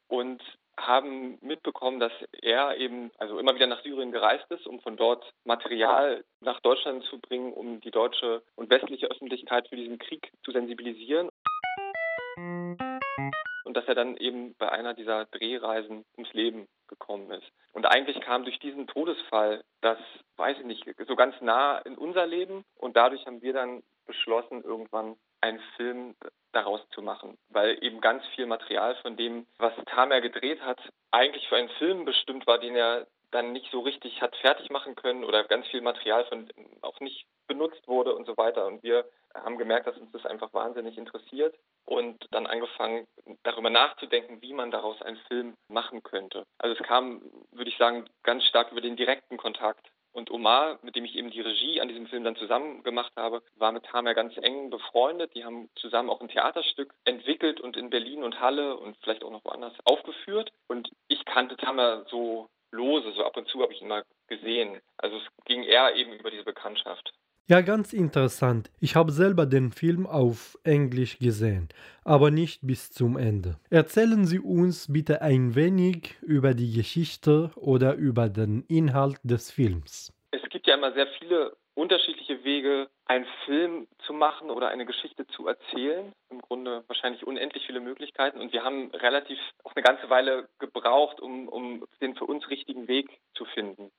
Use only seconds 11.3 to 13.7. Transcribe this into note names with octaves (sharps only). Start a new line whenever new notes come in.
D#6
F#5
G4
E5
B4
F3
C4
C#5
C#3
D#5
F#6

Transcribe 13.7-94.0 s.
und dass er dann eben bei einer dieser Drehreisen ums Leben gekommen ist. Und eigentlich kam durch diesen Todesfall das, weiß ich nicht, so ganz nah in unser Leben und dadurch haben wir dann beschlossen, irgendwann einen Film daraus zu machen, weil eben ganz viel Material von dem, was Tamer gedreht hat, eigentlich für einen Film bestimmt war, den er dann nicht so richtig hat fertig machen können oder ganz viel Material von auch nicht benutzt wurde und so weiter. Und wir haben gemerkt, dass uns das einfach wahnsinnig interessiert und dann angefangen, darüber nachzudenken, wie man daraus einen Film machen könnte. Also es kam, würde ich sagen, ganz stark über den direkten Kontakt und Omar, mit dem ich eben die Regie an diesem Film dann zusammen gemacht habe, war mit Tamer ganz eng befreundet. Die haben zusammen auch ein Theaterstück entwickelt und in Berlin und Halle und vielleicht auch noch woanders aufgeführt. Und ich kannte Tamer so lose, so ab und zu habe ich ihn mal gesehen. Also es ging eher eben über diese Bekanntschaft. Ja, ganz interessant. Ich habe selber den Film auf Englisch gesehen, aber nicht bis zum Ende. Erzählen Sie uns bitte ein wenig über die Geschichte oder über den Inhalt des Films. Es gibt ja immer sehr viele unterschiedliche Wege, einen Film zu machen oder eine Geschichte zu erzählen. Im Grunde wahrscheinlich unendlich viele Möglichkeiten. Und wir haben relativ auch eine ganze Weile gebraucht, um, um den für uns richtigen Weg zu finden.